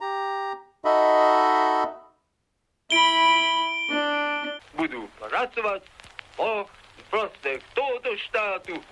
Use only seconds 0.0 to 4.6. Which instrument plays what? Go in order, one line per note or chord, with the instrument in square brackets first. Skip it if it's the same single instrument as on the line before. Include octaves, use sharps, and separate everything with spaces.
[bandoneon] G4 A#5
D#4 F#4 A4 D#5 E5 B5
[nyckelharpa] E4 B5 [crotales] D7 G7
[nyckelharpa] D4